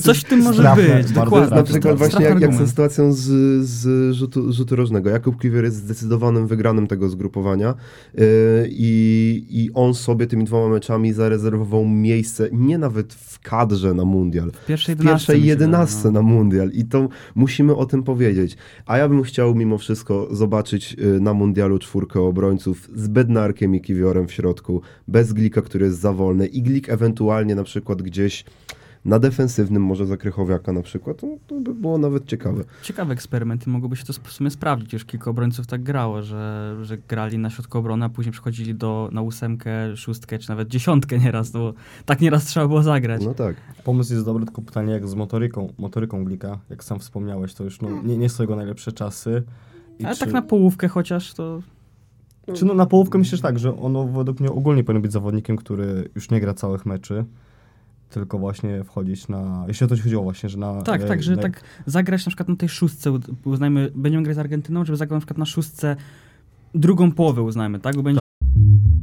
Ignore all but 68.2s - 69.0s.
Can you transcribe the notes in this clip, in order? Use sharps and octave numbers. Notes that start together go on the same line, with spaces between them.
C2
G#2
D#2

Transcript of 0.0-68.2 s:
coś w tym może być, dokładnie. na przykład właśnie jak, jak ze sytuacją z, z rzutu, rzutu rożnego. Jakub Kiwior jest zdecydowanym wygranym tego zgrupowania yy, i, i on sobie tymi dwoma meczami zarezerwował miejsce nie nawet w kadrze na mundial, W pierwszej w pierwszej jedenastce no. na mundial i to musimy o tym powiedzieć. A ja bym chciał mimo wszystko zobaczyć y, na mundialu czwórkę obrońców z Bednarkiem i Kiwiorem w środku, bez Glika, który jest za wolny i Glik ewentualnie na przykład gdzieś na defensywnym może za Krychowiaka na przykład, to, to by było nawet ciekawe. Ciekawy eksperyment i mogłoby się to w sumie sprawdzić. Już kilka obrońców tak grało, że, że grali na środku obrony, a później przechodzili do, na ósemkę, szóstkę, czy nawet dziesiątkę nieraz, bo tak nieraz trzeba było zagrać. No tak. Pomysł jest dobry, tylko pytanie jak z motoryką, motoryką Glika, jak sam wspomniałeś, to już no, nie, nie są jego najlepsze czasy. I Ale czy, tak na połówkę chociaż to... Czy no, na połówkę myślisz tak, że ono według mnie ogólnie powinno być zawodnikiem, który już nie gra całych meczy, tylko właśnie wchodzić na, jeśli o to chodziło właśnie, że na... Tak, e, tak, że na, tak zagrać na przykład na tej szóstce, uznajmy, będziemy grać z Argentyną, żeby zagrał na przykład na szóstce drugą połowę uznajmy, tak? Bo będzie